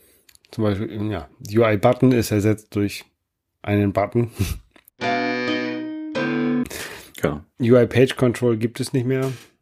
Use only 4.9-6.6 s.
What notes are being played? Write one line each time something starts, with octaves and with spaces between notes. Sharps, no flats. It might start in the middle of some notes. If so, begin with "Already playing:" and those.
B2 D4 F5
D#4
A2 D3 B3 C5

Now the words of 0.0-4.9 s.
Zum Beispiel, ja, UI-Button ist ersetzt durch einen Button.